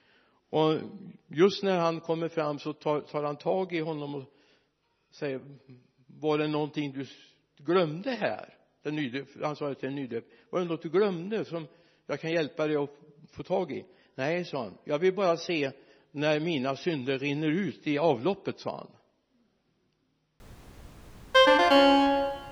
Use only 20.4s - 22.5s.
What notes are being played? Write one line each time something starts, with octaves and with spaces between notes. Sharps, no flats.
C5
D4
F4
C#4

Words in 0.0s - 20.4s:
Och just när han kommer fram så tar, tar han tag i honom och säger var det någonting du glömde här? Den nydöp, han sa till en nydöp var det något du glömde som jag kan hjälpa dig att få tag i? Nej sa han jag vill bara se när mina synder rinner ut i avloppet sa han.